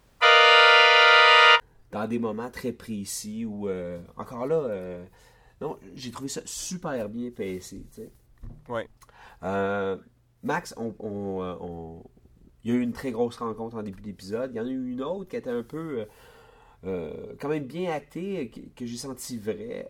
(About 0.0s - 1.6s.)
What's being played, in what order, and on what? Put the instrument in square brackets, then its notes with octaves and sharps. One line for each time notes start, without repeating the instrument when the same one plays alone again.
[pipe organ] A#4 B4 D5 D#5 F5 B5